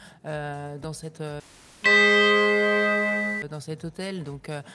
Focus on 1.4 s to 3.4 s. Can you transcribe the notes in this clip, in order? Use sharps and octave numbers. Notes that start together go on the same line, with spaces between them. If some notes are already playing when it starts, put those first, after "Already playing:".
G#3 C5 B6